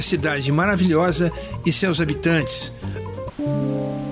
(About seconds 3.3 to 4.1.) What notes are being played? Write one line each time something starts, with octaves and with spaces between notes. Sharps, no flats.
D4
C#3
G#3
C4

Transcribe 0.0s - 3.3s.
cidade maravilhosa e seus habitantes,